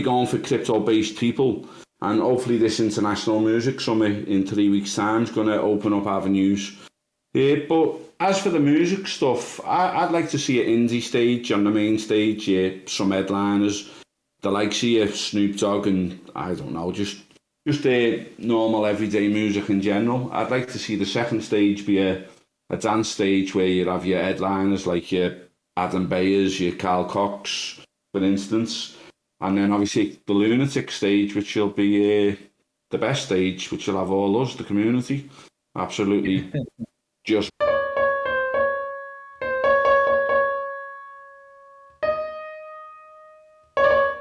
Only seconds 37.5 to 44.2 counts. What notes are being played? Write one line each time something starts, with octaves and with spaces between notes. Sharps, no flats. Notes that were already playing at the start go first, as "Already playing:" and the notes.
D5
C#5
C#5
C5
C#5
C5
C#5
C#5
C#5
C#5
D#5
C#5
D5
C#5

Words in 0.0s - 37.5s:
going for crypto based people and hopefully this international music summit in three weeks time is going to open up avenues yeah, but as for the music stuff I, would like to see an indie stage on the main stage yeah some headliners the likes of Snoop Dogg and I don't know just just a normal everyday music in general I'd like to see the second stage be a, a dance stage where you have your headliners like your Adam Beyers your Carl Cox for instance and then obviously the lunatic stage, which will be uh, the best stage, which will have all us, the community, absolutely just